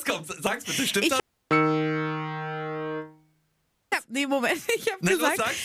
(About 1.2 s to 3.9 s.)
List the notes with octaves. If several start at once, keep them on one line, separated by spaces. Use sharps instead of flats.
D#3 E6 C#7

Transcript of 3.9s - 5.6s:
habe nee Moment, ich habe Nee, gesagt, sag.